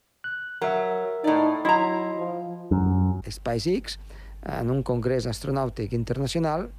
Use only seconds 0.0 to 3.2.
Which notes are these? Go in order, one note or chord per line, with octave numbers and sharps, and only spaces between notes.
F#6
F#3 A#4 E5
A2 D#4 D5
F#3 E4 D#5 A#5 C6
F3
F#2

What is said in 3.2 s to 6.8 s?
SpaceX, en un congrés astronàutic internacional,